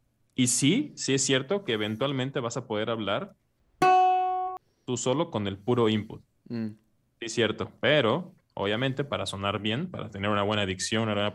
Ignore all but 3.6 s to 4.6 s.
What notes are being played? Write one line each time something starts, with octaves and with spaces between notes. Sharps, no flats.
F#4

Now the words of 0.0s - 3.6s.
Y sí, sí es cierto que eventualmente vas a poder hablar